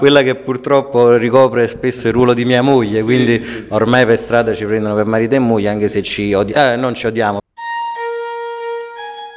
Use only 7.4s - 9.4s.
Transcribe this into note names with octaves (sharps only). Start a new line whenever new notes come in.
A#5
A#4
A#4
G#5